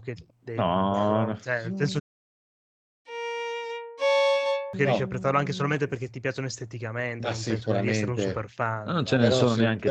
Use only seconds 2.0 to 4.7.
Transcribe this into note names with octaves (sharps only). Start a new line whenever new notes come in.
A#4
C#5 A5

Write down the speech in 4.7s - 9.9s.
che No. riesci a apprezzarlo anche solamente perché ti piacciono esteticamente, Ma non penso devi essere un sicuramente. super fan. Non ce ne Però sono se- neanche